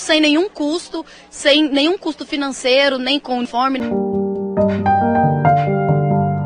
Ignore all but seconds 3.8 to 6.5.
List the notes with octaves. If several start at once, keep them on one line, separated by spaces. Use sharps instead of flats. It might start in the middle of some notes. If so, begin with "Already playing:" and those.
Already playing: A#3 D4
G3
G3
G3
G2 D#5
G2
G5
A#3
G5
D3
D3 F5
G3
D3
G2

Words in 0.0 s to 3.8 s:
sem nenhum custo, sem nenhum custo financeiro, nem com uniforme,